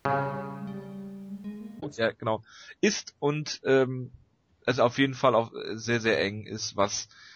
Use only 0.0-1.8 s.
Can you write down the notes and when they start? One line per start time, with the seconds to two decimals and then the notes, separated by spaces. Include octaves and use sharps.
0.05 C#3 G3
0.59 G#3
0.67 G3
1.29 G#3
1.44 G#3
1.61 A#3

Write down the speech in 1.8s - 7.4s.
Ja, genau. Ist und ähm, es auf jeden Fall auch sehr, sehr eng ist, was